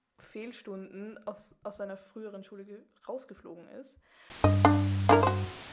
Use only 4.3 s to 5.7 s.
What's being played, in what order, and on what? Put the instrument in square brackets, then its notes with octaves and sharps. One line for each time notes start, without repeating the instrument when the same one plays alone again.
[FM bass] G2 [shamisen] D#5
[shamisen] D4
D4 E4 A#4
F#4 C5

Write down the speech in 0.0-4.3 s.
Fehlstunden aus, aus seiner früheren Schule rausgeflogen ist.